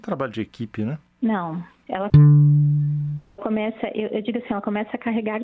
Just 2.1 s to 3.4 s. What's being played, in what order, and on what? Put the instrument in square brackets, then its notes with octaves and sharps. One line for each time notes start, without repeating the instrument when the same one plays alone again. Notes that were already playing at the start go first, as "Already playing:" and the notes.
[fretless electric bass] D3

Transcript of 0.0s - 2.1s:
trabalho de equipe, né? Não. Ela